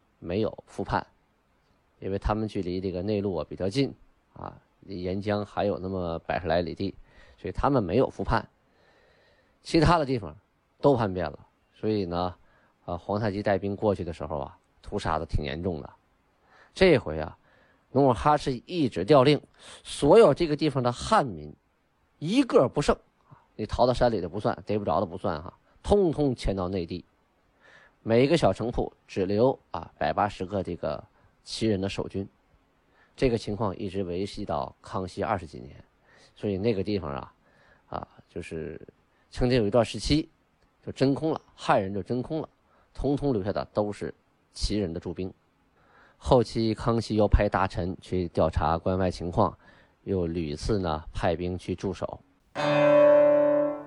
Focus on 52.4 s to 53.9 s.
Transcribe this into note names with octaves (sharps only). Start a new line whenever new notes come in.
A2 D3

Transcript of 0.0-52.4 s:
没有复叛，因为他们距离这个内陆啊比较近啊，离沿江还有那么百十来里地，所以他们没有复叛。其他的地方都叛变了，所以呢，啊，皇太极带兵过去的时候啊，屠杀的挺严重的。这回啊，努尔哈赤一纸调令，所有这个地方的汉民一个不剩你逃到山里的不算，逮不着的不算哈，通通迁到内地。每一个小城铺只留啊百八十个这个旗人的守军。这个情况一直维系到康熙二十几年，所以那个地方啊，啊，就是曾经有一段时期就真空了，汉人就真空了，通通留下的都是旗人的驻兵。后期康熙又派大臣去调查关外情况，又屡次呢派兵去驻守，